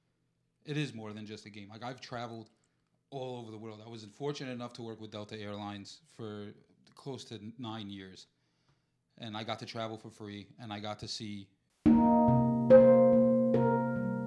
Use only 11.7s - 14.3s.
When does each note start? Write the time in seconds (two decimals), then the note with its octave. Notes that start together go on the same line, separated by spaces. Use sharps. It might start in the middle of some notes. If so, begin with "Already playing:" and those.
11.86 A#3 D#4
12.28 C3
12.70 A#3 C5
13.13 A#3
13.54 C3 A#4
13.96 G3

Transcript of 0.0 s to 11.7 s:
it is more than just a game. Like, I've traveled all over the world. I was fortunate enough to work with Delta Airlines for close to nine years, and I got to travel for free, and I got to see